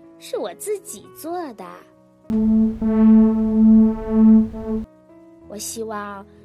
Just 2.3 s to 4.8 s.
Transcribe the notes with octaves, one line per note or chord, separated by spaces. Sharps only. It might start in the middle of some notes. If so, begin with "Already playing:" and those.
Already playing: A3
A3
A3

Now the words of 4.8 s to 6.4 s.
我希望。”